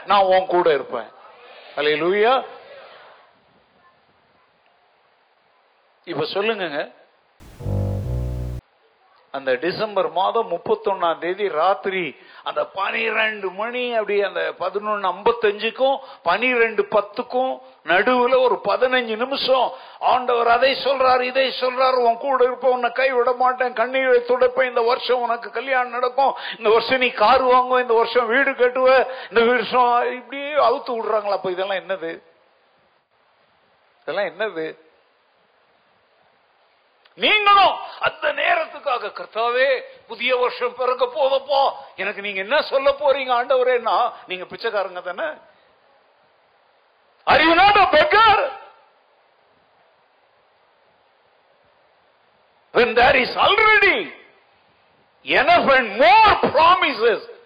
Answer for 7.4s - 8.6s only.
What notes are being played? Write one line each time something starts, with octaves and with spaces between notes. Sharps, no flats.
G1
B1